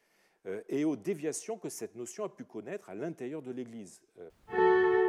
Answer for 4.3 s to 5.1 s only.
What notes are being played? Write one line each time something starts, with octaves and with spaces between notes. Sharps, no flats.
F#4 A4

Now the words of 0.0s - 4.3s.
et aux déviations que cette notion a pu connaître à l'intérieur de l'Église,